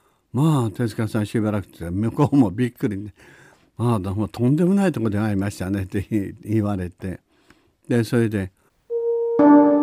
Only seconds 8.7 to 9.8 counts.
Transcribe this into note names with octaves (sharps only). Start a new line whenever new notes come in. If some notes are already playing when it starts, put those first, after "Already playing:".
A#4
D4